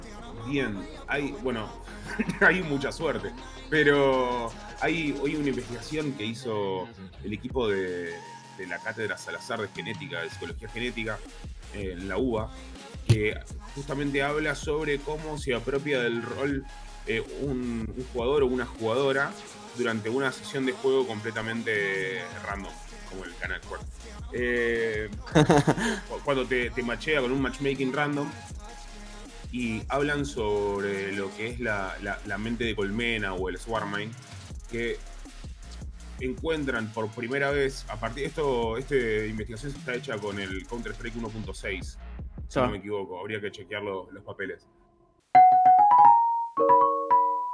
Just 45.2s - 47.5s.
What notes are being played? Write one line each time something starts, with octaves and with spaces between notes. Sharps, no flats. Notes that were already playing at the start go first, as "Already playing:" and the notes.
F#5
F#5
F#5
G#5
B5
G#5
A#5
D#4 A#4 C#5 C#6
B5
C#6
B5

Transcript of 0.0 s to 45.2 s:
Bien, hay, bueno, hay mucha suerte, pero hay hoy una investigación que hizo el equipo de, de la Cátedra Salazar de Genética, de Psicología Genética, eh, en la UBA, que justamente habla sobre cómo se apropia del rol eh, un, un jugador o una jugadora durante una sesión de juego completamente random, como el Canal 4. Eh, cu- cuando te, te machea con un matchmaking random y hablan sobre lo que es la, la- la mente de colmena o el Swarmine, que encuentran por primera vez, a partir de esto, esta investigación está hecha con el Counter-Strike 1.6, si no me equivoco, habría que chequear lo- los papeles.